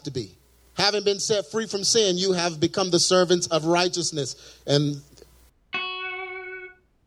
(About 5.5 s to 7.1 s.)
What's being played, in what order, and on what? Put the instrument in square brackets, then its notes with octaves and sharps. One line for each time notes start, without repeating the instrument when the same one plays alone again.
[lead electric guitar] F#4